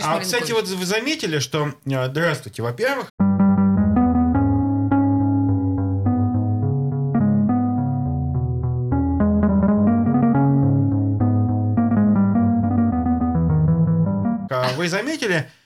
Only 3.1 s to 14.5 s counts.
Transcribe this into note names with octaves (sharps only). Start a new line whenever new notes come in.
G2 G3
G3
G2
G3
E2 G#3
B3
E2
B3
G#2 C#4
G#2
G#2 C#4
G#2
G2
G2
G#2 B3
G#2
C#3
C#3
A#3
G#2 G#3
G#2 B3
C#3
E2
B2
B2
E2 C#4
E2 G#3
G#3
G2 G3
G3
G#3
G2
A#3
C#3 A#3
B3
A#3
C#3 C#4
G#2
G#2
G#2 B3
G#2
G#2 A#3
A#3
G#3
G#2
G3
G2 A#3
G2 A#3
B3
A#3
E2 B3
B3
E2 B3
E3
G#2 D#3
E3
G#2
E3
G2 G3
A#3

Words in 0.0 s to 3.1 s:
а, Маленкович. кстати, вот вы заметили, что... Здравствуйте, во-первых.